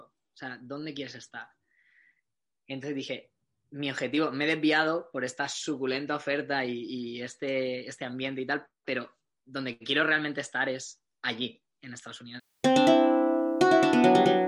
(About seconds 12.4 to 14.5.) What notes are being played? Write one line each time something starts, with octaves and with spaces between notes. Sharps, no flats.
C4
D4
E4
F#4
E4
D4
B3
F#3
G3
F#3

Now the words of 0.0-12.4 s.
O sea, ¿dónde quieres estar? Entonces dije, mi objetivo, me he desviado por esta suculenta oferta y, este, este ambiente y tal, pero donde quiero realmente estar es allí, en Estados Unidos.